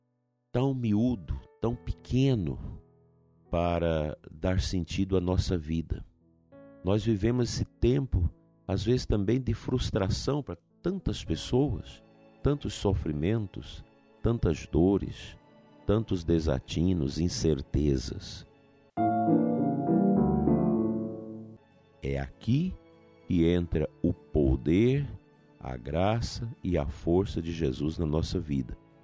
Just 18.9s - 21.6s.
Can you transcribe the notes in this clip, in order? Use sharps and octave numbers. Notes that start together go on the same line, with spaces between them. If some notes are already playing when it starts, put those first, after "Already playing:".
A2 F5
E3 A#3 D4
C#3
E3 G3 A#3
D2
D3 F3 A3 D4
A2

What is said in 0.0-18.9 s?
tão miúdo, tão pequeno para dar sentido à nossa vida. Nós vivemos esse tempo às vezes também de frustração para tantas pessoas, tantos sofrimentos, tantas dores, tantos desatinos, incertezas.